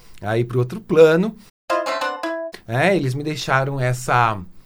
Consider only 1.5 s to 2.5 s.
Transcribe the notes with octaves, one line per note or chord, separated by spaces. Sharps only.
E4 F4 C5 D#5
D3 A3 C4 C#4
B3 C4 D4 F#5
E4